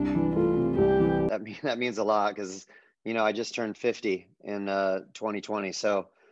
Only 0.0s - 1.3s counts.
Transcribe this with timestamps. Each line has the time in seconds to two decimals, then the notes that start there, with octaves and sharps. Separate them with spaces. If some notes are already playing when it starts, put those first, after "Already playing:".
Already playing: C2 D4
0.15 E3
0.35 A3 F4
0.56 C3
0.78 C2 G4
1.00 E3